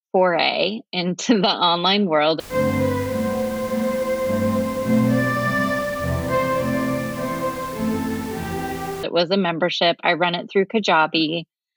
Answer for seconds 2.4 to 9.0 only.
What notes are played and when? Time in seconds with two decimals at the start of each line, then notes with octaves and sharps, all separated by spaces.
2.50 G2 D3 A3 C4 C5
2.80 B4
3.09 A2 G3 B3 C5
3.67 A2 G3 B3
4.25 G2 E3 A3 C4
4.83 B2 F#3 A3 C4 C5
5.12 D5
5.42 C3 G3 C4
6.00 E2 C3 E3
6.29 C5
6.58 C3 E3 A3 C4 D5
7.16 C3 E3 B3 C5
7.74 F#2 E3 A3 C4 A4
8.32 E2 C3 E3 G4